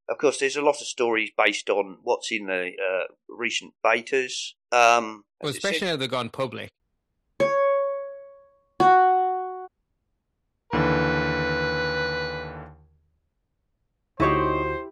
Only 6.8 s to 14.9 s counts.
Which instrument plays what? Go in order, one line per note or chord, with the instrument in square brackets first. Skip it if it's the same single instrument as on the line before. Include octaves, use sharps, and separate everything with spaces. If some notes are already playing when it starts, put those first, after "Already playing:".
[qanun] C#5
F#4
[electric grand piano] D#2 D3 E3 [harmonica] B4
[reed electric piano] D2 F#4 [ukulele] D#4 C#5 D#5 [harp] E4 G4 [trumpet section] C5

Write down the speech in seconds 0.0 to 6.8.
Of course, there's a lot of stories based on what's in the uh, recent betas. Um, Well, especially now they've gone public.